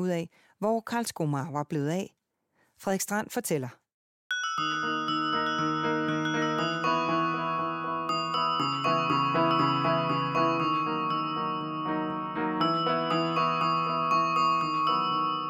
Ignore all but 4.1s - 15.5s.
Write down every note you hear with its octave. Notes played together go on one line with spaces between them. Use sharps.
F#6
E6
D#3 D#6
A#3 D#4
D#3 E6
A#3 D#4 E6
F#6
D#3 E6
A#3 D#4
D#3 F#6
F#6
A#3 D#4
E6
E3 D#6
B3 E4 C#6
E3
B3 E4
E3
B3 E4
E3 D#6
B3 E4 E6
C#3 D#6
E3 B3 E4 C#6
C#3 D#6
E3 B3 E4
E6
C#3 D#6
E3 B3 E4 C#6
C#3 D#6
E3 B3 E4 C#6
D#3 D#6
F#3 A#3 D#4
D#3 E6
F#3 A#3 D#4
D#3
F#3 A#3 D#4
D#3
F#3 A#3 D#4
E3 E6
B3 E4
E3 D#6
B3 E4 C#6
E3 D#6
B3 E4
E3 C#6
B3 E4 D#6
D#3 D#6
F#3 B3 E4 E6
D#3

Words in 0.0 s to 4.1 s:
ud af, hvor Karl Skomager var blevet af. Frederik Strand fortæller.